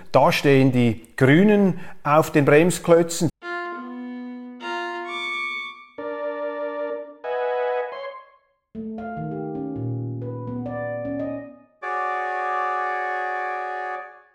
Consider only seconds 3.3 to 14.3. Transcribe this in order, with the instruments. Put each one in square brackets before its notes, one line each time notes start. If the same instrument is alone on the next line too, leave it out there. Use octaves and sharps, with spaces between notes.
[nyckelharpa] F4
B3
F4 A#5
C#6 D6
[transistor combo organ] D4 A#4 D5
B4 D#5 E5 F#5 G#5
C#5 C6
[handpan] A3
F5
D#3
G4
C#4
A#2
B4
B3
D5
C#4
D#5
[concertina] F#4 G#4 C#5 D5 D6